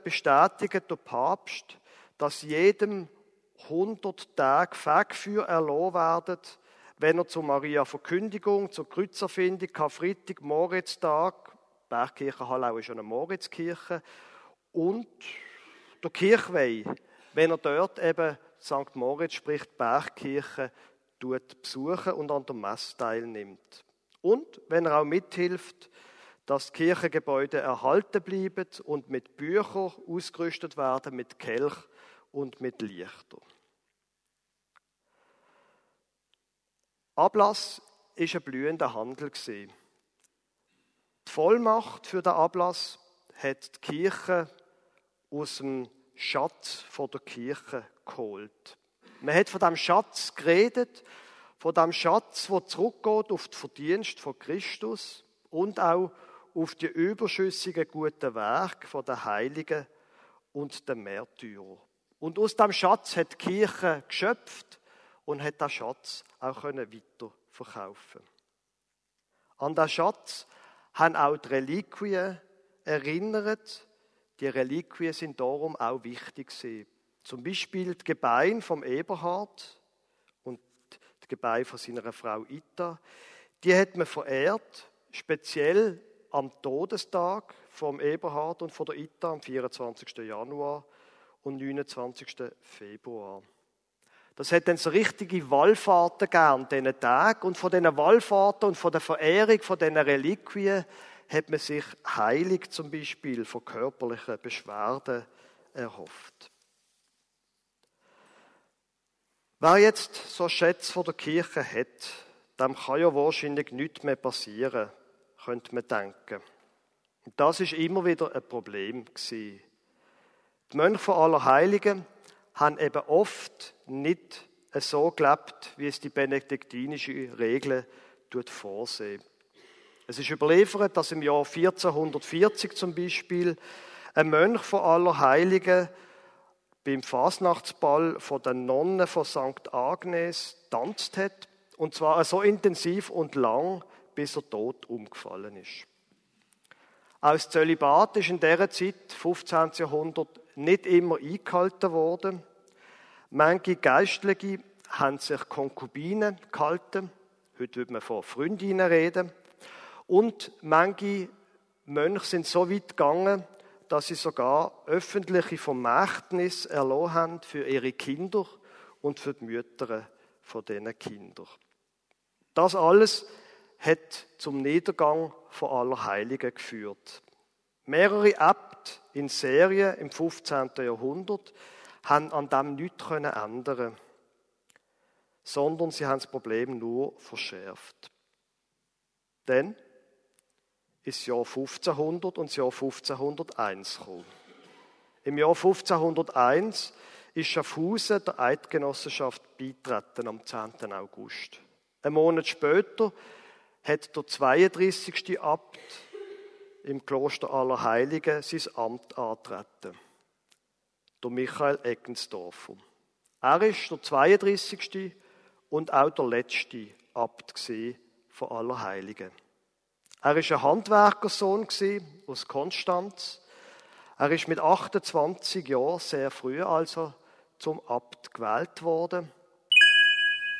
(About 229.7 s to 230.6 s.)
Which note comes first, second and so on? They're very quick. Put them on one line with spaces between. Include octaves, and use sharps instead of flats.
F#7 D#7 G#6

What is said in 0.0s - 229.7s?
bestätigt der Papst, dass jedem 100 Tage Fegfeuer erlassen werden, wenn er zu Maria Verkündigung, zur Kreuzerfindung, Karfreitag, Moritztag, Bergkirche Hallau ist eine Moritzkirche, und der Kirchweih, wenn er dort eben St. Moritz spricht Bergkirche tut besuchen und an der Messe teilnimmt. Und wenn er auch mithilft, dass Kirchengebäude erhalten bleiben und mit Büchern ausgerüstet werden, mit Kelch und mit Lichter. Ablass ist ein blühender Handel Die Vollmacht für den Ablass hat die Kirche aus dem Schatz von der Kirche geholt. Man hat von dem Schatz geredet, von dem Schatz, der zurückgeht auf die Verdienst von Christus und auch auf die überschüssigen guten Werke von den Heiligen und den Märtyrern. Und aus dem Schatz hat die Kirche geschöpft und hat den Schatz auch weiter verkaufen. An den Schatz haben auch die Reliquien erinnert. Die Reliquien sind darum auch wichtig gewesen. Zum Beispiel die Gebeine vom Eberhard und die Gebeine von seiner Frau Ita. Die hat man verehrt, speziell am Todestag vom Eberhard und von der Ita am 24. Januar und 29. Februar. Das hat dann so richtige Wallfahrten gegeben an diesen Tag. Und von diesen Wallfahrten und von der Verehrung von diesen Reliquien hat man sich heilig zum Beispiel von körperlichen Beschwerden erhofft. Wer jetzt so Schätze von der Kirche hat, dem kann ja wahrscheinlich nichts mehr passieren, könnte man denken. Und das ist immer wieder ein Problem gewesen. Die Mönche von aller Heiligen haben eben oft nicht so gelebt, wie es die benediktinische Regel vorsehen. Es ist überliefert, dass im Jahr 1440 zum Beispiel ein Mönch von aller Heiligen beim Fasnachtsball von den Nonnen von St. Agnes tanzt hat. Und zwar so intensiv und lang, bis er tot umgefallen ist. Aus Zölibat ist in dieser Zeit, 15. Jahrhundert, nicht immer eingehalten worden. Manche Geistliche haben sich Konkubinen gehalten. Heute würde man von Freundinnen reden. Und manche Mönche sind so weit gegangen, dass sie sogar öffentliche Vermächtnis erlassen haben für ihre Kinder und für die Mütter von diesen Kindern. Das alles hat zum Niedergang von aller Heiligen geführt. Mehrere Abt in Serie im 15. Jahrhundert haben an dem nichts ändern sondern sie haben das Problem nur verschärft. Denn ist das Jahr 1500 und das Jahr 1501 gekommen. Im Jahr 1501 ist Schaffhausen der Eidgenossenschaft beitreten am 10. August. Ein Monat später hat der 32. Abt im Kloster aller Heiligen sein Amt antreten. Der Michael Eckensdorfer. Er ist der 32. und auch der letzte Abt von aller Heiligen. Er war ein Handwerkersohn aus Konstanz. Er ist mit 28 Jahren sehr früh also zum Abt gewählt worden.